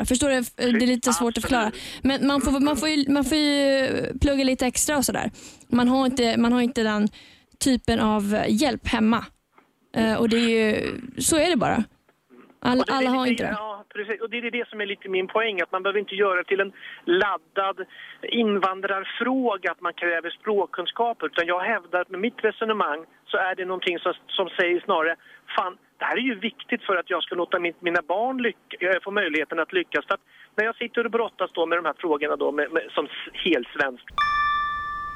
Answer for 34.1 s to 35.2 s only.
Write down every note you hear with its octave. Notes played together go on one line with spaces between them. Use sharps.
D6 A6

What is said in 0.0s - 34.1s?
Förstår du? Det är lite svårt att förklara. Men man får, man får, ju, man får plugga lite extra och sådär. Man, har inte, man har inte den typen av hjälp hemma. Eh, och det är ju, så är det bara. All, det alla har inte det. Ja, precis. Och det är det som är lite min poäng, att man behöver inte göra till en laddad invandrarfråga att man kräver språkkunskaper, utan jag hävdar att med mitt resonemang så är det någonting som, som säger snarare, fan, det här är ju viktigt för att jag ska låta min, mina barn eh, få möjligheten att lyckas. För att när jag sitter och brottas då med de här frågorna då, med, med, som helsvensk